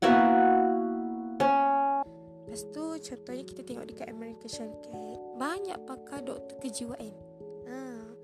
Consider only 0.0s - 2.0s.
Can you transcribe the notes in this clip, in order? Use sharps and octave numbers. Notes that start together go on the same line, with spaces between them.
A#3 B3 E4 F#4
C#4